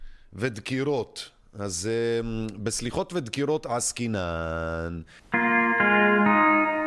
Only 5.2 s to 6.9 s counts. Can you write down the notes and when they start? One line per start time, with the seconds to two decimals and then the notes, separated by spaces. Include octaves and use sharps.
5.34 A#3 F4
5.80 G#3 F4
6.26 D#4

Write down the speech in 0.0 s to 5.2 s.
ודקירות. אז um, בסליחות ודקירות עסקינן.